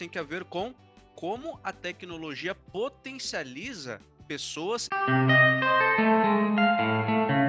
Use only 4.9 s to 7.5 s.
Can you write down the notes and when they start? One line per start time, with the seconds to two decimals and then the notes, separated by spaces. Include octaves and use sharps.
4.92 G4
5.08 C3
5.29 D#5
5.62 C5
5.81 A4
5.98 A3
6.24 G#3
6.58 F5
6.79 A2
7.08 A3
7.29 C#3